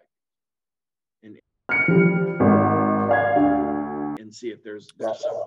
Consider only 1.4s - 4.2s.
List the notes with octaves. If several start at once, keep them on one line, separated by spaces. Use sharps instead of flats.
F6 C#7
F3 G3
G#1 G#2
D5 F5 G#6
D2